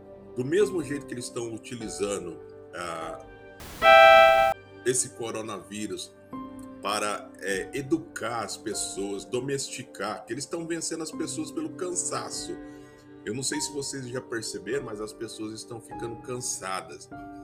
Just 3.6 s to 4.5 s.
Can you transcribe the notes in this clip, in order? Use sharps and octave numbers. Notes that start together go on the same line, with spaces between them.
E5 G5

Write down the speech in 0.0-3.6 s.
Do mesmo jeito que eles estão utilizando ah,